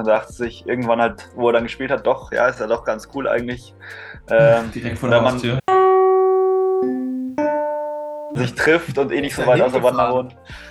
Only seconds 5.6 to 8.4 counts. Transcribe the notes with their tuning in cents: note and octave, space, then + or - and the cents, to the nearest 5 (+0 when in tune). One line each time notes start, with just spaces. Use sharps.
F#4 +35
C4 -30
D4 +25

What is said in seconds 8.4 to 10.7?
sich trifft und eh nicht so er weit aus der hingefahren? Wanderung.